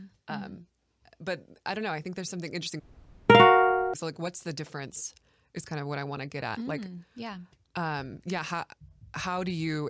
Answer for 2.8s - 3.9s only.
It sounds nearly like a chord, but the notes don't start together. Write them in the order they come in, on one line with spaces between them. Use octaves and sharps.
A#4 F5 F#4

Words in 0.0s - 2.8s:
Um but I don't know, I think there's something interesting.